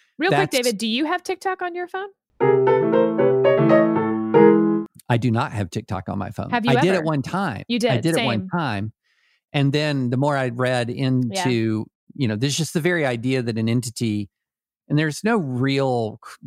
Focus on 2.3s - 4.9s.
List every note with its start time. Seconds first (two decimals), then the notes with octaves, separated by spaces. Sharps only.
2.40 C3 G#4 A#4
2.67 A4 B4
2.80 E3 A3
2.92 A#4 C5
3.18 C3 B4 C#5
3.44 C#5 D#5
3.57 E3 A3
3.69 C#5 D#5
3.95 A2 A4
4.34 E3 G#3 G#4 A#4